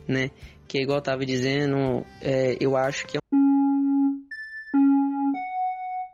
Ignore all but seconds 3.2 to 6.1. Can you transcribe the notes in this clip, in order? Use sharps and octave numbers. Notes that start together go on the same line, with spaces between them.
C#4
A6
C#4
F#5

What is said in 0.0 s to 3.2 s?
né? Que é igual eu estava dizendo, é, eu acho que é